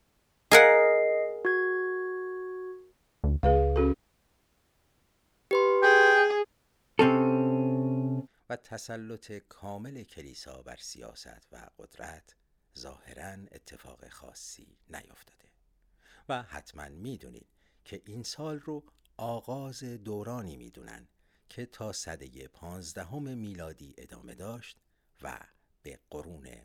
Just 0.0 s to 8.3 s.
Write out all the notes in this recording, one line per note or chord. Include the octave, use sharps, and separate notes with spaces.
G#4 A#4 D#5 F#5 C7
F#4 G#6
D2
C#2 G#4 B4 F5
C#4 F#4 A4
G4 B4 C6
G#4 G5
C3 C4 C#4 A4